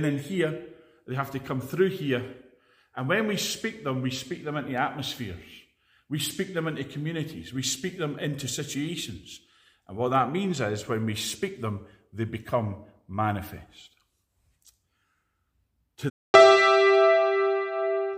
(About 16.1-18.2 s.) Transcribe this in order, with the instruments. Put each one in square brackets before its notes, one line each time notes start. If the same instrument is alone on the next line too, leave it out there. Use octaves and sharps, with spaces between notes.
[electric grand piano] G4 E5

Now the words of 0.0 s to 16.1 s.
in here. They have to come through here. And when we speak them, we speak them into atmospheres. We speak them into communities. We speak them into situations. And what that means is when we speak them, they become manifest to